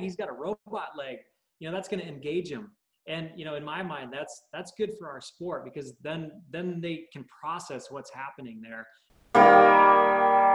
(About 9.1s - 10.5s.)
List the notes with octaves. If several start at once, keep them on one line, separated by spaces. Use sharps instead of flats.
D#3 G3 A#3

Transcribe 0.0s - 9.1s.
He's got a robot leg. You know, that's going to engage him. And you know, in my mind, that's that's good for our sport because then then they can process what's happening there.